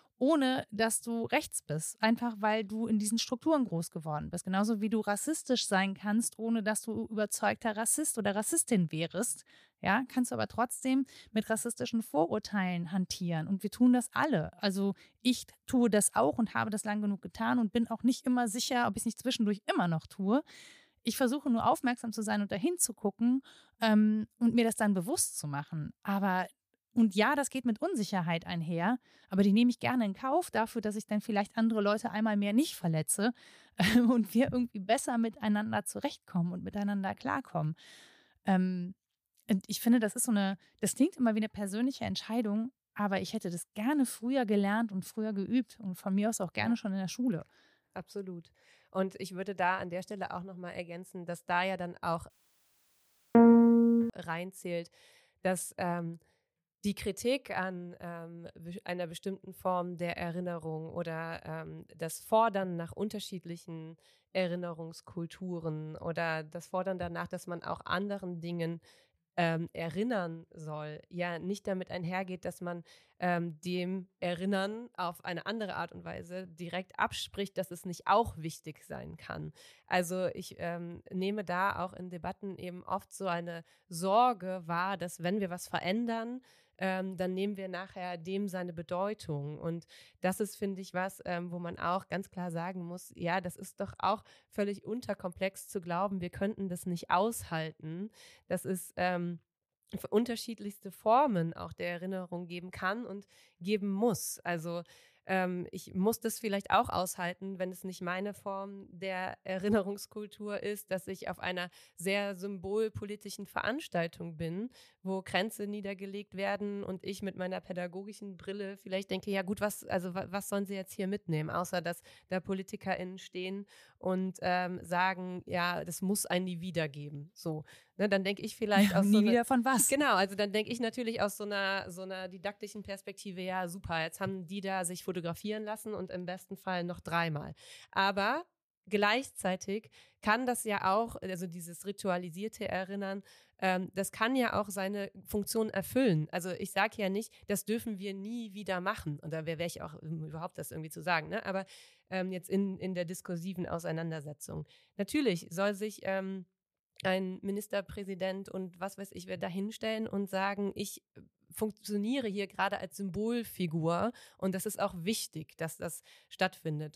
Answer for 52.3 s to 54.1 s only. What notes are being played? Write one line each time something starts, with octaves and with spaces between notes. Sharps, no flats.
A#3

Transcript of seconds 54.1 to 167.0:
reinzählt, dass ähm, die Kritik an ähm, einer bestimmten Form der Erinnerung oder ähm, das Fordern nach unterschiedlichen Erinnerungskulturen oder das Fordern danach, dass man auch anderen Dingen ähm, erinnern soll, ja nicht damit einhergeht, dass man ähm, dem Erinnern auf eine andere Art und Weise direkt abspricht, dass es nicht auch wichtig sein kann. Also ich ähm, nehme da auch in Debatten eben oft so eine Sorge wahr, dass wenn wir was verändern, ähm, dann nehmen wir nachher dem seine Bedeutung. Und das ist, finde ich, was, ähm, wo man auch ganz klar sagen muss, ja, das ist doch auch völlig unterkomplex zu glauben, wir könnten das nicht aushalten. Das ist ähm, unterschiedlichste Formen auch der Erinnerung geben kann und geben muss. Also ähm, ich muss das vielleicht auch aushalten, wenn es nicht meine Form der Erinnerungskultur ist, dass ich auf einer sehr symbolpolitischen Veranstaltung bin, wo Grenze niedergelegt werden und ich mit meiner pädagogischen Brille vielleicht denke, ja gut, was, also was sollen sie jetzt hier mitnehmen, außer dass da PolitikerInnen stehen und ähm, sagen, ja, das muss ein nie wieder geben. So. Ne, dann denke ich vielleicht ja, aus nie so einer, wieder von was. Genau, also dann denke ich natürlich aus so einer, so einer didaktischen Perspektive, ja, super, jetzt haben die da sich fotografieren lassen und im besten Fall noch dreimal. Aber gleichzeitig kann das ja auch, also dieses ritualisierte Erinnern, ähm, das kann ja auch seine Funktion erfüllen. Also ich sage ja nicht, das dürfen wir nie wieder machen. Und da wäre ich auch überhaupt das irgendwie zu sagen. Ne? Aber ähm, jetzt in, in der diskursiven Auseinandersetzung. Natürlich soll sich ähm, ein Ministerpräsident und was weiß ich, wer da hinstellen und sagen, ich funktioniere hier gerade als Symbolfigur und das ist auch wichtig, dass das stattfindet.